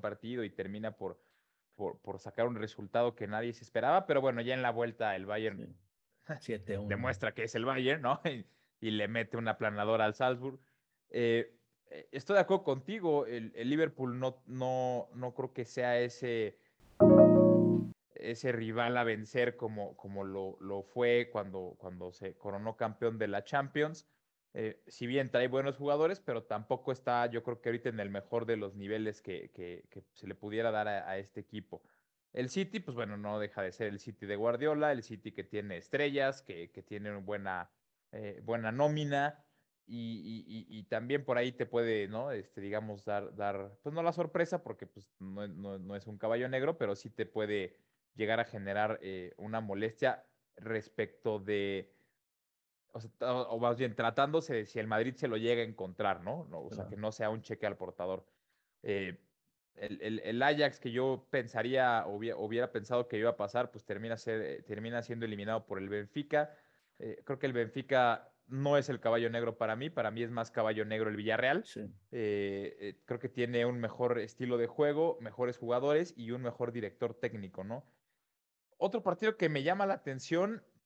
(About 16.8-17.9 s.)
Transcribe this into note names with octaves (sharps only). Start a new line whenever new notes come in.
A#2 F3 G#3 D#4 D#5
C#5
D#5
C#5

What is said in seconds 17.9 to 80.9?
ese rival a vencer como, como lo, lo fue cuando, cuando se coronó campeón de la Champions. Eh, si bien trae buenos jugadores, pero tampoco está, yo creo que ahorita en el mejor de los niveles que, que, se le pudiera dar a, este equipo. El City, pues bueno, no deja de ser el City de Guardiola, el City que tiene estrellas, que, que tiene buena, eh, buena nómina y, y, también por ahí te puede, ¿no? Este, digamos, dar, dar, pues no la sorpresa porque pues no, no, no es un caballo negro, pero sí te puede llegar a generar eh, una molestia respecto de o, más bien tratándose de si el Madrid se lo llega a encontrar, ¿no? o sea, que no sea un cheque al portador. Eh, el, el, Ajax que yo pensaría, o hubiera, pensado que iba a pasar, pues termina, ser, termina siendo eliminado por el Benfica. Eh, creo que el Benfica no es el caballo negro para mí, para mí es más caballo negro el Villarreal. Eh, creo que tiene un mejor estilo de juego, mejores jugadores y un mejor director técnico, ¿no? Otro partido que me llama la atención